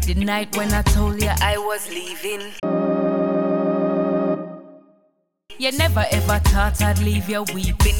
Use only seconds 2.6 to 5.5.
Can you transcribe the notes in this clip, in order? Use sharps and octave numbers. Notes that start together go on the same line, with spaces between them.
F3 G3 C#4 D#4 D#5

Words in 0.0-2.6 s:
The night when I told you I was leaving.